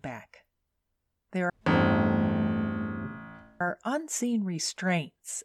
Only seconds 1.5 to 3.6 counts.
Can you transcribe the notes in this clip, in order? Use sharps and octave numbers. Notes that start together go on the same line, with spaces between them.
A1 E2 G2 A3 C4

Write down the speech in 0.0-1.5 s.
back. There